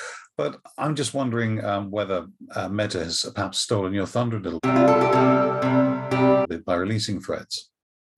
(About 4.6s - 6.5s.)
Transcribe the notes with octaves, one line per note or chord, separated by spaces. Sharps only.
C3 G3 G4
F4
A4
G4
C3 G3 A4
C3 G3
C3 G3 G4